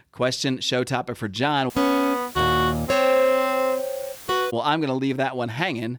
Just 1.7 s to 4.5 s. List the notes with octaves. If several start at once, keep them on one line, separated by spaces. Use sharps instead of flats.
B3 C#4
D#2 A#2 F#4
C4 C5 C#5 G5
F#4 B4